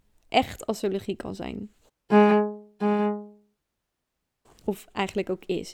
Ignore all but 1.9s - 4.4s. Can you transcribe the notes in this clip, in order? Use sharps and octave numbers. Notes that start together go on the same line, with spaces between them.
G#3
G#3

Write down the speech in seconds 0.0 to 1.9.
echt astrologie kan zijn.